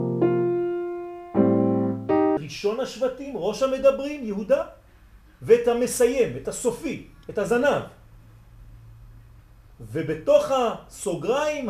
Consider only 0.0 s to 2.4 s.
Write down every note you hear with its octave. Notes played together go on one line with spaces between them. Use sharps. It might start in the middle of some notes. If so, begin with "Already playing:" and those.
Already playing: C3 F3 A#3
F4
A2 G3 C4
D#4 G4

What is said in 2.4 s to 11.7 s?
ראשון השבטים, ראש המדברים, יהודה, ואת המסיים, את הסופי, את הזנב. ובתוך הסוגריים